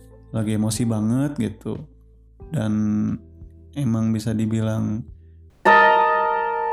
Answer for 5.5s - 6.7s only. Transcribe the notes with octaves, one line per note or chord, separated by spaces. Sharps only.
A#4 D#5 A5 A#5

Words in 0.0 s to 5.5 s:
lagi emosi banget gitu, dan emang bisa dibilang